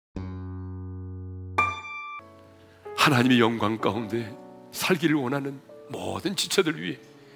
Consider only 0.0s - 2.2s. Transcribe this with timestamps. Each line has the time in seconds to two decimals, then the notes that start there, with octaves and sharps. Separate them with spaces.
0.16 F#2
1.58 D6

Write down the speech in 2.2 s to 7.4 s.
하나님의 영광 가운데 살기를 원하는 모든 지체들 위해